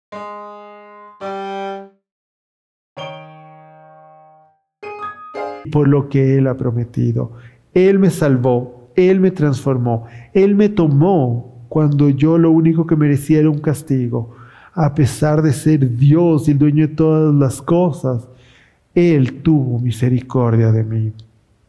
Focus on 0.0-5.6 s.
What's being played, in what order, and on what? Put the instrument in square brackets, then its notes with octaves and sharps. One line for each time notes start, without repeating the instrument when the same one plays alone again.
[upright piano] G#3
[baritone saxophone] G3 [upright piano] D5
[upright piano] D#3 C#5 D7 G7
G#4 D#7
D#6 G#6
D4 G#4 C5 F5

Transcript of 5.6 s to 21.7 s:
por lo que Él ha prometido. Él me salvó, Él me transformó, Él me tomó cuando yo lo único que merecía era un castigo. A pesar de ser Dios y el dueño de todas las cosas, Él tuvo misericordia de mí.